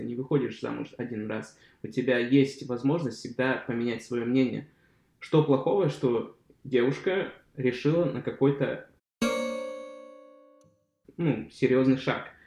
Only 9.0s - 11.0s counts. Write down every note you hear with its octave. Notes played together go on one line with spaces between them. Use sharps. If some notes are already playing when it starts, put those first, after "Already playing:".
A#3 D4 C5 C#5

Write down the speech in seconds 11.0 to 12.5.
ну, серьезный шаг.